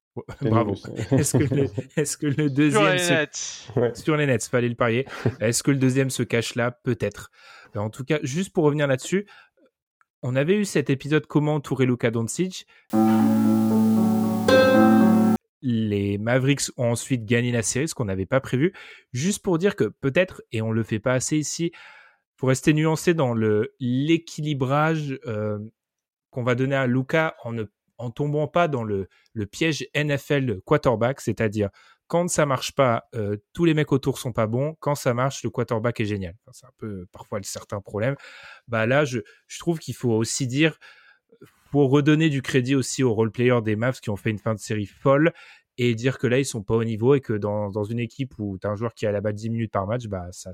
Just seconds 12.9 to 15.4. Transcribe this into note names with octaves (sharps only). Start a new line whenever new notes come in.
A2
C#4
A2
A3
F#3
F#3
C4 C#4
A2
F#3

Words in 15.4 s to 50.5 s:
Les Mavericks ont ensuite gagné la série, ce qu'on n'avait pas prévu. Juste pour dire que peut-être, et on le fait pas assez ici, faut rester nuancé dans le l'équilibrage euh, qu'on va donner à Luca en ne en tombant pas dans le, le piège NFL quarterback, c'est-à-dire quand ça marche pas, euh, tous les mecs autour sont pas bons. Quand ça marche, le quarterback est génial. c'est un peu parfois certains problèmes. Bah là, je, je trouve qu'il faut aussi dire, faut redonner du crédit aussi aux role players des Mavs qui ont fait une fin de série folle et dire que là ils sont pas au niveau et que dans, dans une équipe où tu as un joueur qui a la balle 10 minutes par match, bah ça